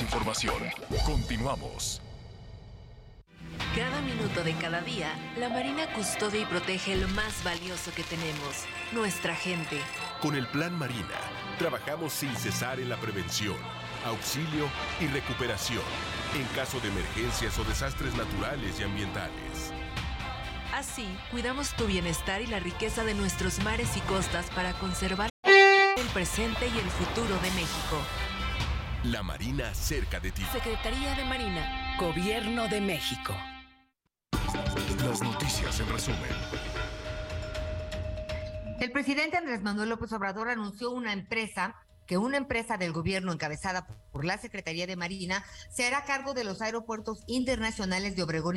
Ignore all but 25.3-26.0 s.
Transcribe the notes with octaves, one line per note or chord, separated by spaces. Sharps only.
G4